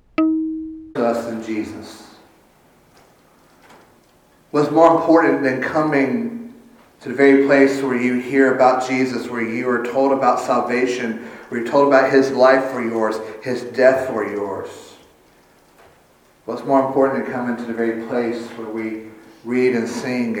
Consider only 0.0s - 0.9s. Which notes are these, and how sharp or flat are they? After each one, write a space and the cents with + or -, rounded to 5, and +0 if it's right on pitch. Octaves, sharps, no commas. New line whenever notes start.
D#4 +35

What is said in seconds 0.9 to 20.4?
to us than Jesus? What's more important than coming to the very place where you hear about Jesus, where you are told about salvation, where you're told about his life for yours, his death for yours? What's more important than coming to the very place where we read and sing